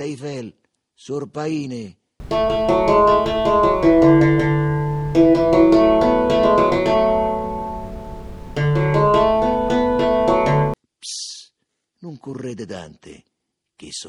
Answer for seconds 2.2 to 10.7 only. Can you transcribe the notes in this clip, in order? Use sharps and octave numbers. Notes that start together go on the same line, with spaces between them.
A3
A3
F#3
G#3
A3
A3
G#3
F#3
E3
D3
D3
D3
E3
E3
F#3
A3
B3
A3
G#3
F#3
F#3
A3
D3
F#3
G#3
A3
B3
B3
A3
F#3
D3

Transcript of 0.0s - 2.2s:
Eiffel, sorpaine,